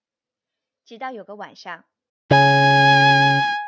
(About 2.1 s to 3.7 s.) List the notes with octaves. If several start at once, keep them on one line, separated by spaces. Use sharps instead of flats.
C#3 G#5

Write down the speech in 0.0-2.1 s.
直到有个晚上，